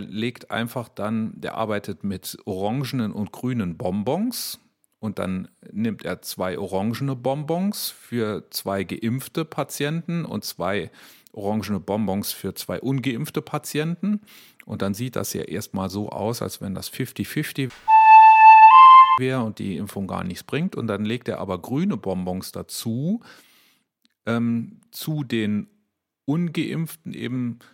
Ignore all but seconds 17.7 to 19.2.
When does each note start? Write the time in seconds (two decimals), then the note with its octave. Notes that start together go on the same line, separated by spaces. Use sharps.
17.88 A5
18.71 C6